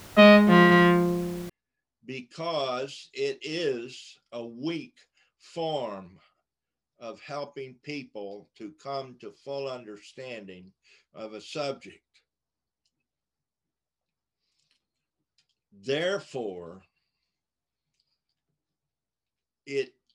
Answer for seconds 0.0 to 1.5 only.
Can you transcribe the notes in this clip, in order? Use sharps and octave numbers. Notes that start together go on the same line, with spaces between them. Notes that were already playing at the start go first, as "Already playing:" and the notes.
G#3 D#5
F3